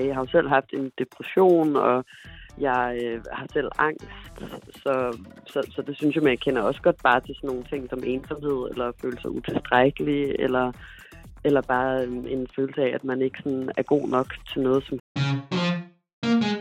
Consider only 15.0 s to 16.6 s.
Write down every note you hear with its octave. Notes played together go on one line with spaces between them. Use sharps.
C#3
F#3
F3
A#3
G#3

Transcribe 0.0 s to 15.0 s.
Jeg har jo selv haft en depression, og jeg øh, har selv angst, så, så, så det synes jeg, man kender også godt bare til sådan nogle ting som ensomhed, eller føle sig utilstrækkelig, eller eller bare en følelse af, at man ikke sådan er god nok til noget som